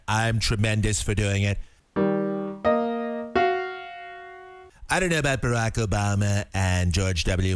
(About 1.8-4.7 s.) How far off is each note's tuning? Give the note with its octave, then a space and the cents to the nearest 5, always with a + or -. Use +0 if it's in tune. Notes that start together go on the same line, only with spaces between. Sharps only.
D#3 +20 G3 +0
A#3 +0 D#5 -5
F#4 +5 F5 +0